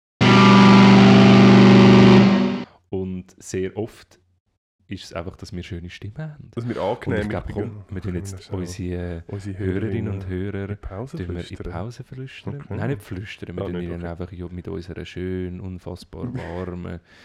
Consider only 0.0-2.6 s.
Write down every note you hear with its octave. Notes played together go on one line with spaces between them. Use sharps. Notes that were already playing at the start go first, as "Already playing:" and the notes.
B2 G3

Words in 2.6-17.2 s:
und sehr oft ist es einfach, dass wir schöne Stimmen haben. Dass wir angenehm ich glaube, komm, wir tun jetzt unsere unsere Hörerinnen und Hörer in Pause in flüstern. Pause flüstern. Okay. Nein, nicht flüstern, wir Ah, tun ihnen okay. einfach mit unserer schönen, unfassbar warmen